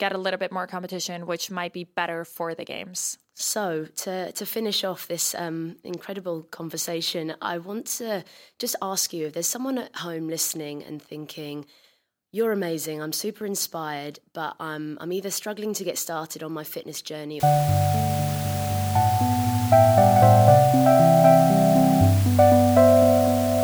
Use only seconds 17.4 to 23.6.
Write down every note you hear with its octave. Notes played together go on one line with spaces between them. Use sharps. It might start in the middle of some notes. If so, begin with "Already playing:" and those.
D3 D5 F#5
G2
A3
D3
G2
G2
A2 F#5 A5
B3
A2
A2 E5 G5
G3 D5 F#5
F#5
A2 C5 E5
C3 D5 F#5
C4
E5 G5
E3
C4 E5 G5
G3
C4
G2
B3
D5 F#5
B3
B3 C5 E5
B3
B3